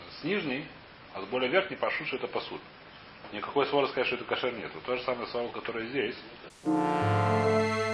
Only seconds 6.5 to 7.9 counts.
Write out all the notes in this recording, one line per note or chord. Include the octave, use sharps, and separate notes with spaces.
A#1 D3 F3 D#4
G#2 A3 E5 C7
A4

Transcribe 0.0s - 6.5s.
с нижней, а с более верхней, пошу, что это пасуль. Никакой свора сказать, что это кашер нет. То же самое свора, которое здесь,